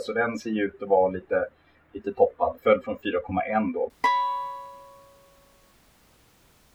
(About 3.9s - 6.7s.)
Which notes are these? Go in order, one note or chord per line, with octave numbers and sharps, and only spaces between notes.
C#5 B5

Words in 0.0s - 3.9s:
Så den ser ju ut att vara lite, lite toppad. Föll från 4,1 då.